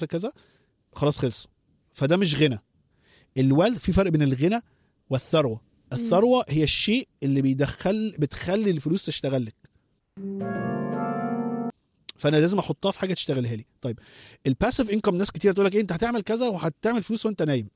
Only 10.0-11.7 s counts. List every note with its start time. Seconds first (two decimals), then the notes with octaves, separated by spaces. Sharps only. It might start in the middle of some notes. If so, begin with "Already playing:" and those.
10.17 G3
10.39 A#2 F3 A3 C#5 F5
10.55 B2 D3 A#3 F4 D5
10.91 A#3 B3 A4 D5 F5
11.21 A#3